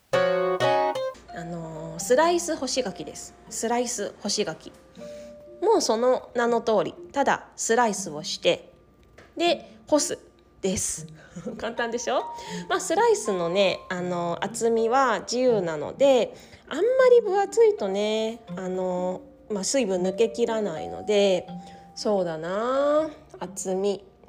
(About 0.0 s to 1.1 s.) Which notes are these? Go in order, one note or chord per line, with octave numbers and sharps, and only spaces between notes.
F3 F#3 F#4 C#5
C#4 D#4 F#4
C5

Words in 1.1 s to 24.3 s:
あのスライス干し柿です。スライス干し柿。もうその名の通りただスライスをしてで干すです。簡単でしょ、まあ、スライスのねあの厚みは自由なのであんまり分厚いとねあの、まあ、水分抜けきらないのでそうだな。厚み